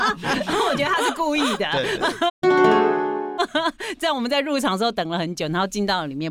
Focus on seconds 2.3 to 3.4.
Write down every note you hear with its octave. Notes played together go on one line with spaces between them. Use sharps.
F#4
D4
C5
A3
G#4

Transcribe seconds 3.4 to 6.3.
这样 我们在入场的时候等了很久，然后进到了里面。